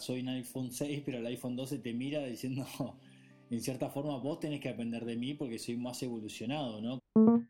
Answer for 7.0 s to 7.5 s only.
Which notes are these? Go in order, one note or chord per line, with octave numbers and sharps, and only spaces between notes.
A3
A#3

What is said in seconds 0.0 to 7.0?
soy un iPhone 6, pero el iPhone 12 te mira diciendo, en cierta forma, vos tenés que aprender de mí porque soy más evolucionado, ¿no?